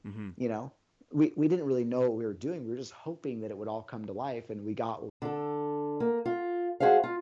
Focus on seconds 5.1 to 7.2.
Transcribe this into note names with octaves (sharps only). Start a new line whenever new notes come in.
D3 A4
A#3
F4
G#3 F#4 G#4 C5 E5 F5
F4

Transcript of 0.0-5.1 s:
Mm-hmm. You know, we, we didn't really know what we were doing. We were just hoping that it would all come to life, and we got what